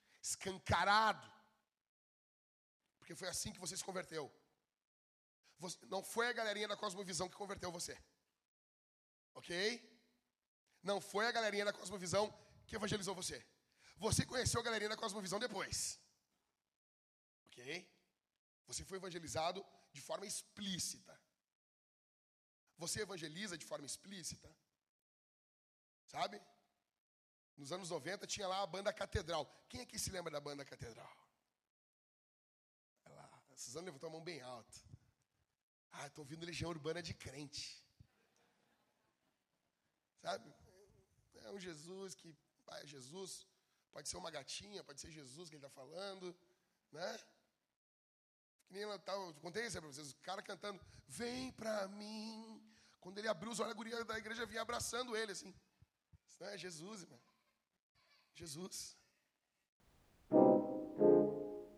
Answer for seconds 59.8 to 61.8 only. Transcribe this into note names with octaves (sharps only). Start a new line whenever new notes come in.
C#2 B2 G3 C4 D#4
F2 D3 F3 G#3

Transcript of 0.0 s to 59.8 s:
escancarado. Porque foi assim que você se converteu. Você, não foi a galerinha da Cosmovisão que converteu você. Ok? Não foi a galerinha da Cosmovisão que evangelizou você. Você conheceu a galerinha da Cosmovisão depois. Ok? Você foi evangelizado de forma explícita. Você evangeliza de forma explícita. Sabe? Nos anos 90 tinha lá a banda Catedral. Quem aqui se lembra da banda Catedral? Lá, a Suzana levantou a mão bem alta. Ah, estou ouvindo Legião Urbana de crente. Sabe? É um Jesus que, ah, é Jesus, pode ser uma gatinha, pode ser Jesus que ele está falando, né? Que nem eu, tava, eu contei isso para vocês, o cara cantando, vem para mim. Quando ele abriu os olhos, a guria da igreja vinha abraçando ele, assim. Isso não é Jesus, irmão. Jesus.